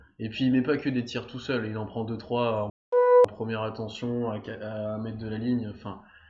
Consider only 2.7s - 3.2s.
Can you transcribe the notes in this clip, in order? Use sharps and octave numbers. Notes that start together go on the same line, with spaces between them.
B4